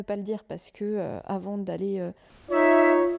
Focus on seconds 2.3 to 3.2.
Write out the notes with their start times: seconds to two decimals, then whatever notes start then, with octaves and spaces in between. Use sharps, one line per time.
2.50 D#4 F4 C#5 E5